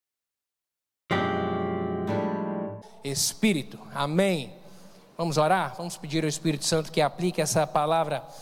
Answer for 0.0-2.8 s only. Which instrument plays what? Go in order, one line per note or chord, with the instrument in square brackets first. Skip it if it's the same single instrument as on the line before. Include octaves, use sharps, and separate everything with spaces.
[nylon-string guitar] F#2 B2 D4 [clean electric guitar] F3 G#3 G4
[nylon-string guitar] A2 G3 D4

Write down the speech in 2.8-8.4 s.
Espírito. Amém. Vamos orar? Vamos pedir ao Espírito Santo que aplique essa palavra